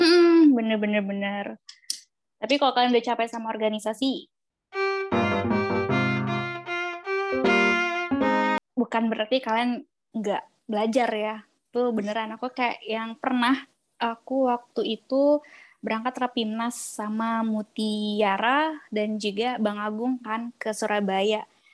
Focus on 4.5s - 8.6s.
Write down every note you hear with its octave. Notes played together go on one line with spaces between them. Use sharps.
G4
G2 A#2 F4
G#2
G2
A#2
G#2 G4
G2 A#2
G#2 C3 F4
F4
F4
G4
C4
G3 A#3 F4
C#4
G#3 C4 D#4